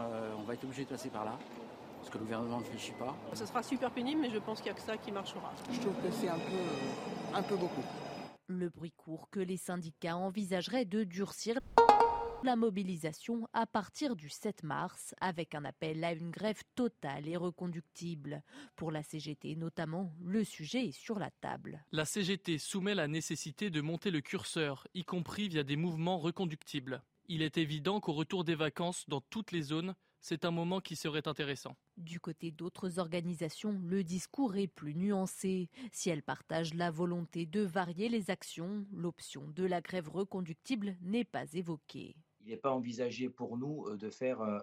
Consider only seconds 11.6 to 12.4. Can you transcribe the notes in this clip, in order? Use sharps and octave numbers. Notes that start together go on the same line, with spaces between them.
A#4
G#4
A#4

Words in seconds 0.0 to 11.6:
euh, on va être obligé de passer par là, parce que le gouvernement ne réfléchit pas. Ce sera super pénible, mais je pense qu'il n'y a que ça qui marchera. Je trouve que c'est un peu, un peu beaucoup. Le bruit court que les syndicats envisageraient de durcir